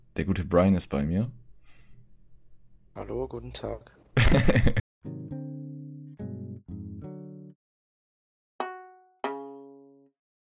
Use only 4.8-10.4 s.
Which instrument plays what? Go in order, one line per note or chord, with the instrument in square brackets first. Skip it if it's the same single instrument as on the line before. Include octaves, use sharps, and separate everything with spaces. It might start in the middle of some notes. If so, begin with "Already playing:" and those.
[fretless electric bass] G#2 C3 D#3 F#3
D3 C4
G2 B2 F#3 G#3
F2 G#2
D3 F#3
[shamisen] F#4
C#3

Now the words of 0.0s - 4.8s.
Der gute Brian ist bei mir. Hallo, guten Tag.